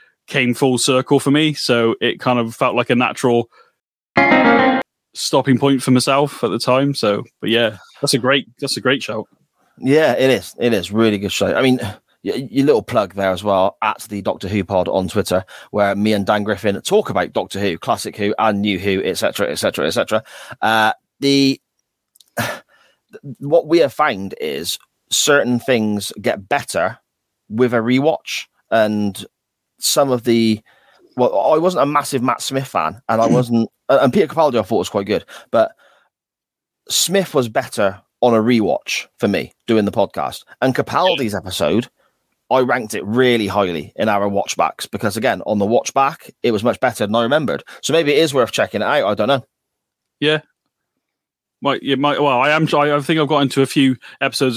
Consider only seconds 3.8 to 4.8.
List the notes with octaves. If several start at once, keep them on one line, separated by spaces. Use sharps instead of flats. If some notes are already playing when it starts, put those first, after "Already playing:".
C#4 F4
C4 D#4
A#3 C#4
C4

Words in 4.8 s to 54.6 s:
stopping point for myself at the time. So, but yeah, that's a great that's a great show. Yeah, it is. It is really good show. I mean, your little plug there as well at the Doctor Who pod on Twitter, where me and Dan Griffin talk about Doctor Who, Classic Who, and New Who, etc., etc., etc. The what we have found is certain things get better with a rewatch, and some of the well, I wasn't a massive Matt Smith fan, and I mm. wasn't, and Peter Capaldi I thought was quite good, but Smith was better on a rewatch for me doing the podcast. And Capaldi's episode, I ranked it really highly in our watchbacks because again, on the watchback, it was much better than I remembered. So maybe it is worth checking it out. I don't know. Yeah. Might you might well I am try I think I've got into a few episodes